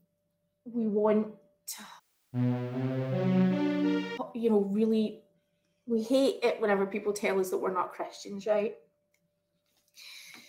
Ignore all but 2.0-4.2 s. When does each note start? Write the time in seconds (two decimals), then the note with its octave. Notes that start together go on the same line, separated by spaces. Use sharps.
2.32 B2
2.70 C3
3.10 F#3
3.49 D4
3.81 A#4